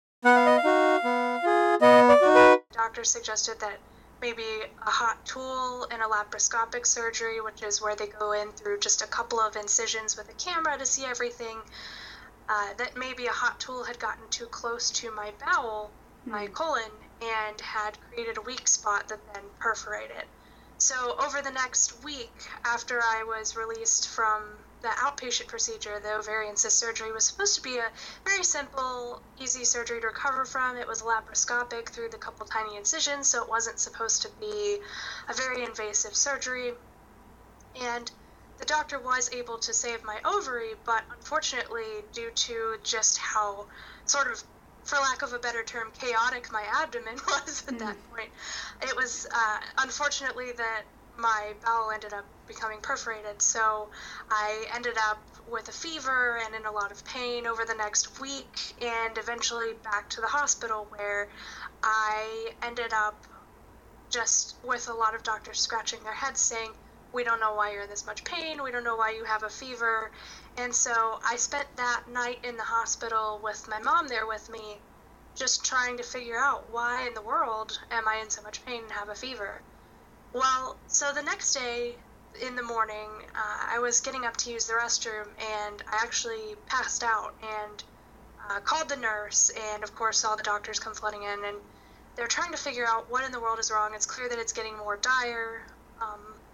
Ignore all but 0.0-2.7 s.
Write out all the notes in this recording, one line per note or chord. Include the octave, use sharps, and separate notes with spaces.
B3 F#5
F5
D#5
F5
D#4 F#4
B3
F4 G#4
B3 D#5
D5
D#4 F#4
B4